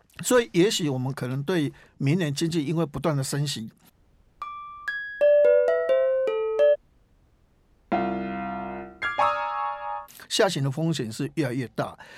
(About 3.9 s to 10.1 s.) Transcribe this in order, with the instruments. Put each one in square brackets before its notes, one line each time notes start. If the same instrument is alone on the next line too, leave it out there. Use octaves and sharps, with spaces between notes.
[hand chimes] D6
G#6
D5
B4
E5
C5
A4
D5
[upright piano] C2 F4
D6 F6 G#6 C7
D5 G#5 A#5 C#6 D#6 E6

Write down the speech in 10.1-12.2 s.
下行的风险是越来越大，